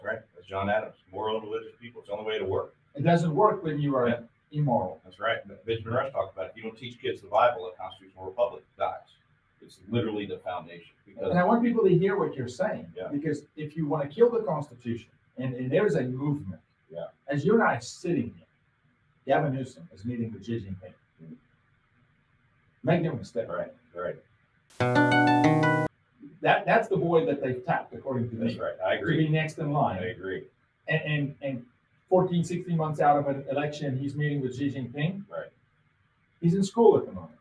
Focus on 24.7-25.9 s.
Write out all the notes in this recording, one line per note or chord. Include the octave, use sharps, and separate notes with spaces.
B2
D4
F#5
A5
D#3
B4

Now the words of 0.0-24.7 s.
Right? That's John Adams. Moral and religious people. It's the only way to work. It doesn't work when you are Yeah. immoral. That's right. Benjamin Rush talked about it. If you don't teach kids the Bible, a constitutional republic dies. It's literally the foundation. Because And I want people to hear what you're saying. Yeah. Because if you want to kill the Constitution, and, and there's a movement, Yeah. as you and I are sitting here, Gavin Newsom is meeting with Xi Jinping. Make no mistake. right, right.